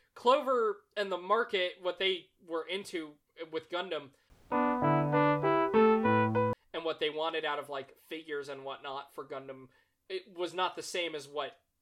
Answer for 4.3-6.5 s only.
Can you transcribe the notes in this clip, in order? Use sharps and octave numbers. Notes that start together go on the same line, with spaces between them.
B3 D4
D3 E4
D4 B4
E4 G4
A3 A4
A2 B4
B4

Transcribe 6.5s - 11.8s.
and what they wanted out of like figures and whatnot for Gundam, it was not the same as what